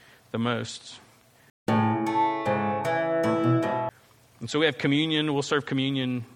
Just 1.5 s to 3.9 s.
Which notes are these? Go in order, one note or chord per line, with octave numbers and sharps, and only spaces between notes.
A2 C#3
A3
G#2 C#3
E3
A2 E4
B2
G#2 B2